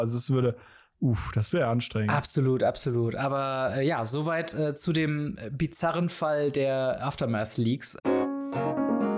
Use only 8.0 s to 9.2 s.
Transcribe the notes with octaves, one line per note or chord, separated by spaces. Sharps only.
G#2 G#3 C#4 D#4 F#4 C#5
F#2 C#3 F#3 A#3
D#4
C#4
A#3
F#3 G#3 A#3